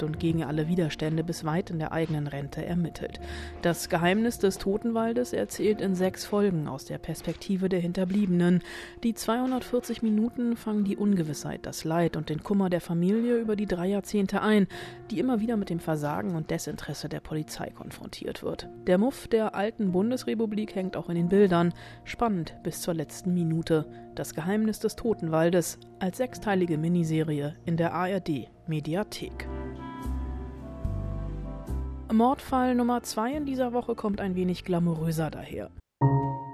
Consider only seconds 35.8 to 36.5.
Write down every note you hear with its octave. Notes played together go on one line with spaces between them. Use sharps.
C#3 A#5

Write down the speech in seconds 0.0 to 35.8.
und gegen alle Widerstände bis weit in der eigenen Rente ermittelt. Das Geheimnis des Totenwaldes erzählt in sechs Folgen aus der Perspektive der Hinterbliebenen. Die 240 Minuten fangen die Ungewissheit, das Leid und den Kummer der Familie über die drei Jahrzehnte ein, die immer wieder mit dem Versagen und Desinteresse der Polizei konfrontiert wird. Der Muff der alten Bundesrepublik hängt auch in den Bildern, spannend bis zur letzten Minute. Das Geheimnis des Totenwaldes als sechsteilige Miniserie in der ARD Mediathek. Mordfall Nummer 2 in dieser Woche kommt ein wenig glamouröser daher.